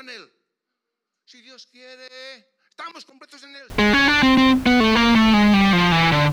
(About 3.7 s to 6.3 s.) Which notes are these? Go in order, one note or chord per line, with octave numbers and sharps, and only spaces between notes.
G#3
C#4
D4
C4
C4
B3
A3
A#3
A3
G#3
G3
F3
E3
D3